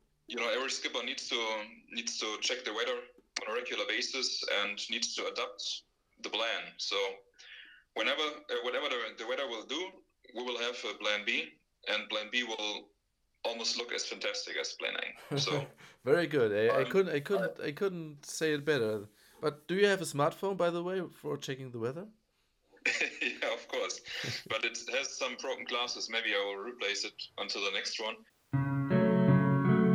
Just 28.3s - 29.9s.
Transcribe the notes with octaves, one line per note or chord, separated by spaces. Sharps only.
C#3
F#3 A3
C#3
F#3 A3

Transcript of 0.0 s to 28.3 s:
you know, every skipper needs to needs to check the weather on a regular basis and needs to adapt the plan. So whenever uh, whatever the, the weather will do, we will have a plan B, and plan B will almost look as fantastic as plan A. So Very good. I, I Um, couldn't I couldn't I couldn't say it better. But do you have a smartphone by the way for checking the weather? yeah, of course, but it has some broken glasses. Maybe I will replace it until the next one.